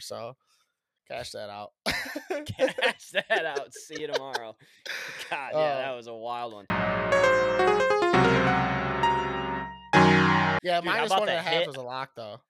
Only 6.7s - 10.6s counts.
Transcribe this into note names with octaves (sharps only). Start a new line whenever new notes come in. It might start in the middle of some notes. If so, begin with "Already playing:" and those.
Already playing: A#1 G#2 F#3 D#5
C#5
C5
F#4
G#4
C5
G#4
F4
C#2 C3 F#3 F#4
A#4
C5
F#5
A#5
F#2 D#3 F#3 G#5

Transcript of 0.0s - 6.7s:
So cash that out. Cash that out. See you tomorrow. God, yeah, Oh. that was a wild one.